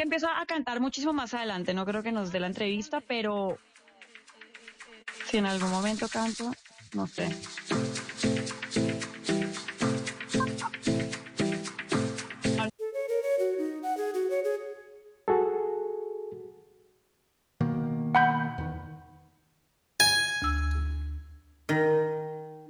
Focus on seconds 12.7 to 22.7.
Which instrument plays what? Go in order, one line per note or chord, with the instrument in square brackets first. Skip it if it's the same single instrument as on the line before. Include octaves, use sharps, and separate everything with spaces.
[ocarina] A4
C#5
A#4
C#5
F#4
D#4
F#5
G#4
F#4
C#5
G#4
[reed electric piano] F#4 G#4 A4
[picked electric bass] B2 D#3 A#3
[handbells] F#5 B5 G6
[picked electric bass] E2 D#3
[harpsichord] G#5
[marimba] D2 E6
[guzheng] D#3